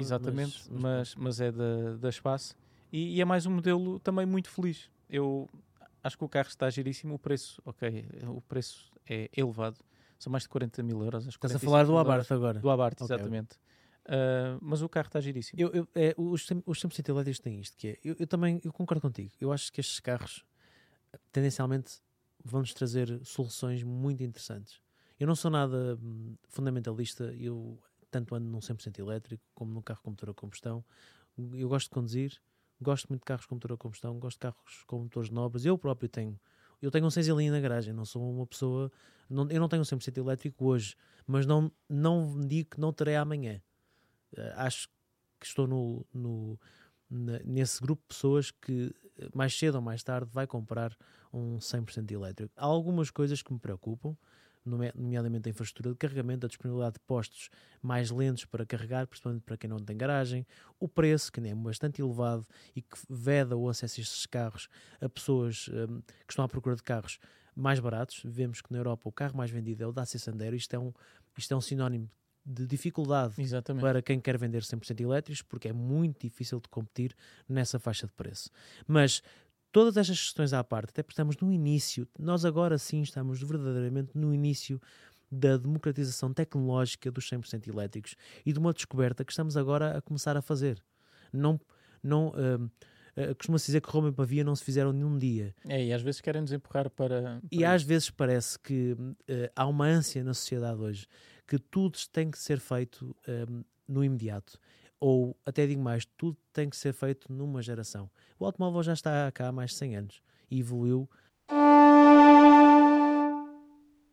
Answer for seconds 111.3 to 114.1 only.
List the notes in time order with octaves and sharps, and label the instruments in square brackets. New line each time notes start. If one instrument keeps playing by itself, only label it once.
[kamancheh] D4 A5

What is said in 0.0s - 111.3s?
Exatamente, mas, mas, mas é da, da Espaço. E, e, é mais um modelo também muito feliz. Eu acho que o carro está giríssimo. O preço, ok, o preço é elevado são mais de 40 mil euros. Estás a falar do Abarth agora? Do Abarth, okay. exatamente. Uh, mas o carro está giríssimo. Eu, eu, é, os, os 100% elétricos têm isto, que é, eu, eu, também eu concordo contigo. Eu acho que estes carros tendencialmente vão-nos trazer soluções muito interessantes. Eu não sou nada hum, fundamentalista, eu tanto ando num 100% elétrico como num carro com motor a combustão. Eu gosto de conduzir, gosto muito de carros com motor a combustão, gosto de carros com motores nobres. Eu próprio tenho eu tenho um 6 linha na garagem, não sou uma pessoa. Não, eu não tenho um 100% elétrico hoje, mas não, não digo que não terei amanhã. Uh, acho que estou no, no, na, nesse grupo de pessoas que mais cedo ou mais tarde vai comprar um 100% elétrico. Há algumas coisas que me preocupam nomeadamente a infraestrutura de carregamento, a disponibilidade de postos mais lentos para carregar, principalmente para quem não tem garagem, o preço, que é bastante elevado e que veda o acesso a estes carros a pessoas um, que estão à procura de carros mais baratos. Vemos que na Europa o carro mais vendido é o Dacia Sandero, isto é um, isto é um sinónimo de dificuldade Exatamente. para quem quer vender 100% elétricos, porque é muito difícil de competir nessa faixa de preço. Mas Todas estas questões à parte, até porque estamos no início, nós agora sim estamos verdadeiramente no início da democratização tecnológica dos 100% elétricos e de uma descoberta que estamos agora a começar a fazer. Não, não, uh, uh, costuma-se dizer que Roma e Pavia não se fizeram num dia. É, e às vezes querem nos empurrar para. para e às vezes parece que uh, há uma ânsia na sociedade hoje que tudo tem que ser feito no imediato ou até digo mais, tudo tem que ser feito numa geração. O automóvel já está cá há mais de 100 anos e evoluiu